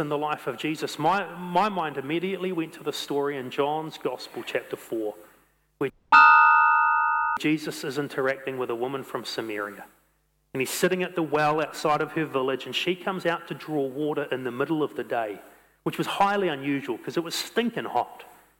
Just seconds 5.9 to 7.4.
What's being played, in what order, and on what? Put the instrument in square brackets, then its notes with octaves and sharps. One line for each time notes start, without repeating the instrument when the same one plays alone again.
[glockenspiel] A5 A#5 D#6 F6 F#6 E7